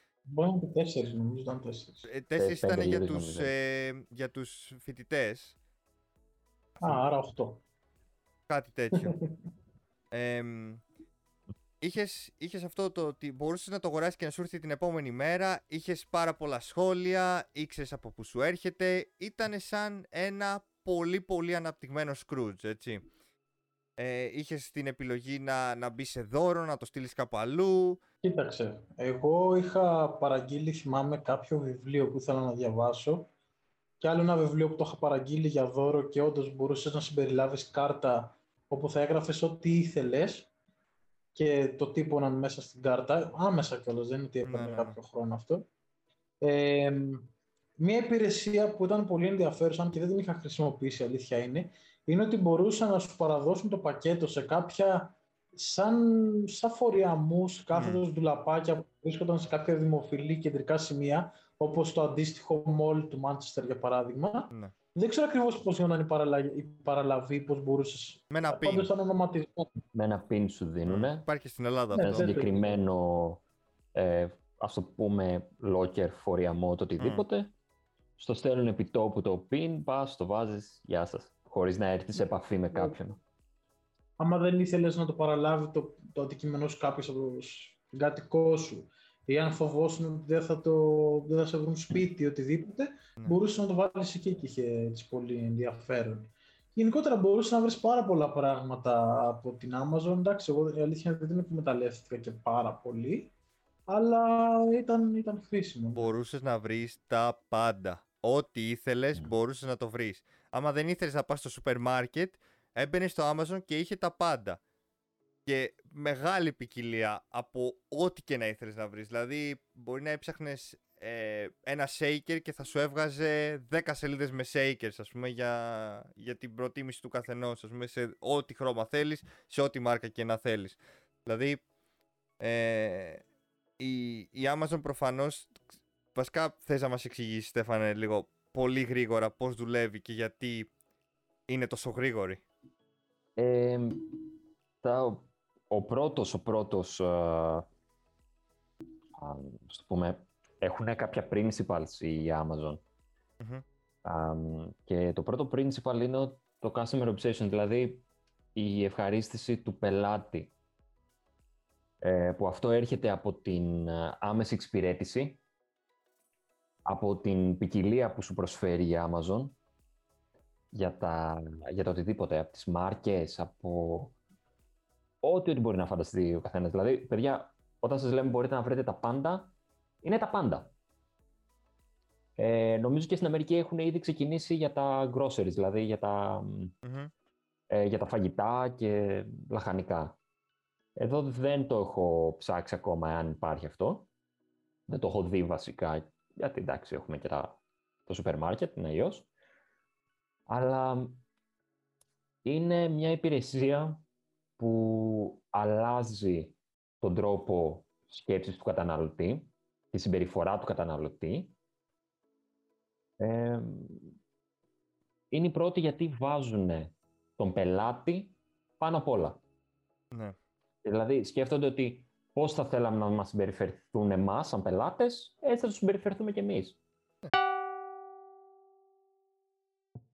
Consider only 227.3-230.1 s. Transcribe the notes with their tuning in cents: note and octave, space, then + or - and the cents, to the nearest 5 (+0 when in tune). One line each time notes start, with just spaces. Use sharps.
G4 -20 F#5 +0